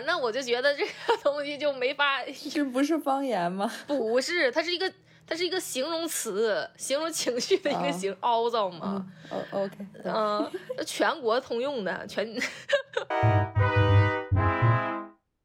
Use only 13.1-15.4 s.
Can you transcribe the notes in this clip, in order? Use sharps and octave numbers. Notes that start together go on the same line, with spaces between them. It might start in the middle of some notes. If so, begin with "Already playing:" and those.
Already playing: E4 G4 A#4 D#5 F#5
A2
G#2
G#2 D#4 G4 B4
G#2
G2
G#2
G2
F#2 G#3 C4 E4 G#4
A#2